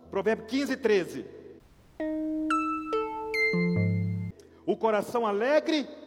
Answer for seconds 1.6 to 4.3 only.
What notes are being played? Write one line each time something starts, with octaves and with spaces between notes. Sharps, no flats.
D#4
E6
A4
C7
F3
G#2